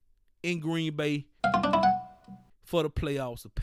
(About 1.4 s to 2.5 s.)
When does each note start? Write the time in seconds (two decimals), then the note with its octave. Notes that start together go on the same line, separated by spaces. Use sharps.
1.44 F5
1.54 F4
1.64 D4
1.73 E4
1.83 F#5